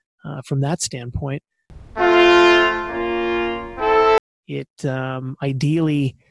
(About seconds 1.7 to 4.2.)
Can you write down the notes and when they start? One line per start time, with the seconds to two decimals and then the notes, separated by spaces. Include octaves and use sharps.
1.97 A3 C4 F4
2.88 A#3 C#4 F4
3.78 C4 E4 A4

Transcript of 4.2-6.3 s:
It um, ideally